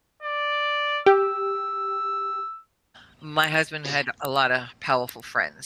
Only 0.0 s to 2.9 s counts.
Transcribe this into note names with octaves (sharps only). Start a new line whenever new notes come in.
D5
G4 E6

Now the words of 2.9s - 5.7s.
my husband had a lot of powerful friends.